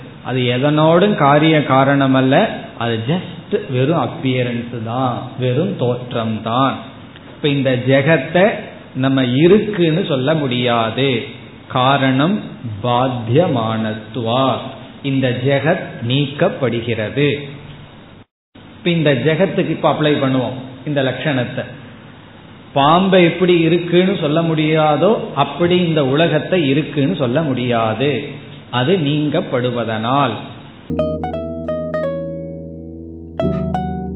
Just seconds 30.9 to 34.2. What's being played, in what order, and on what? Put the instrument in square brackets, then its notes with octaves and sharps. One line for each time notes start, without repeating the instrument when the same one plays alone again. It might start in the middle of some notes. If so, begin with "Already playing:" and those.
Already playing: [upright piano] E2 D#3 A#3 C#4 E4
[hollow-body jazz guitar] D#5
F#5
E5
D#5
D#5
C#5
[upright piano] D#2 C#3 F#3 C#4 [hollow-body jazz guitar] E5
[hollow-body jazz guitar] F#5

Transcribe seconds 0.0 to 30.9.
அது எதனோடும் காரிய காரணம் அல்ல அது ஜஸ்ட் வெறும் அப்பியரன்ஸ் தான். வெறும் தோற்றம் தான். இப்ப இந்த ஜெகத்தை நம்ம இருக்குன்னு சொல்ல முடியாது. காரணம் பாத்தியமானத்துவா. இந்த ஜெகத் நீக்கப்படுகிறது. இப்ப இந்த ஜெகத்துக்கு இப்ப அப்ளை பண்ணுவோம் இந்த லட்சணத்தை. பாம்பை எப்படி இருக்குன்னு சொல்ல முடியாதோ அப்படி இந்த உலகத்தை இருக்குன்னு சொல்ல முடியாது. அது நீங்கப்படுவதனால்.